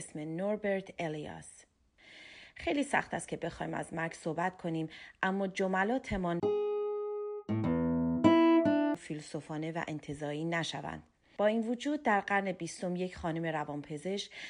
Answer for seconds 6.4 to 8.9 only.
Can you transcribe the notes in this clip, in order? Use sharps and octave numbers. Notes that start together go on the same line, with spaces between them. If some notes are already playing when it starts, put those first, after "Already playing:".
G#4
A2
E2
E4
D4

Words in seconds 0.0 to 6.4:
اسم نوربرت الیاس. خیلی سخت است که بخوایم از مرگ صحبت کنیم اما جملاتمان